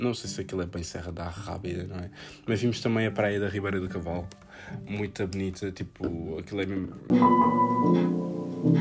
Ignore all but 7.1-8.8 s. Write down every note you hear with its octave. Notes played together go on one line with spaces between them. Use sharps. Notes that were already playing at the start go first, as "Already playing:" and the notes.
Already playing: A#2 F#3 B3 D4
B5
B5
D3 F3 G#3 C4
C3 E3 A3 D4